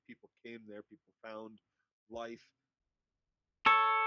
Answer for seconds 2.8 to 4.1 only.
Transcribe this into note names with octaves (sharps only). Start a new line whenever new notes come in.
A4 C#5